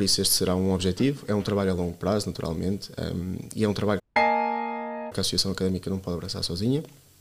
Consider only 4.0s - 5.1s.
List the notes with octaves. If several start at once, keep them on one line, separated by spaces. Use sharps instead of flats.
A#3 D#5 G#5 A5 C7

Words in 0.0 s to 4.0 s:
isso este será um objetivo. É um trabalho a longo prazo, naturalmente, um, e é um trabalho